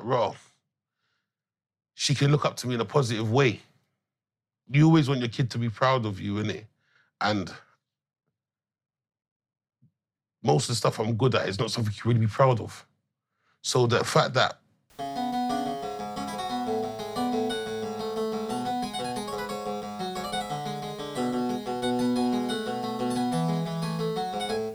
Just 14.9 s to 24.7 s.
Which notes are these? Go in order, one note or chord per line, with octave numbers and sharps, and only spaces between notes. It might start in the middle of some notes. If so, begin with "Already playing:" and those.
C#3
B3
B3
C#3 D4
C#3
G#2
G#2
G#2 C#4
E4
G#2
F#4
B3
A2
A2
G#3
B3 D5
A2
A2 F#5
A2
G#2
A3
A3
G#2
B2 A5
B3
G#3 G#5
F#5
B2
G#5
G#3 A5
C#5
G#2
B4
G#2 C#5
G#2
G#2
F#3
G#2 C#5
D5
G#2 F#5
E5
D3
G#3
G#3
D3
B2 E5
B2
G#3
B2
B2 F#5
B3 A5
B2 G#5
G#3
A3 F#5
B2
A3
B2
A5
B3 G#5
E3 A5
G#3
E3
A3 G#5
A3
F#3
G#2
F#5
A2 G#5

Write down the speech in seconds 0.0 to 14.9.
raw. She can look up to me in a positive way. You always want your kid to be proud of you, innit? And most of the stuff I'm good at is not something you really be proud of. So the fact that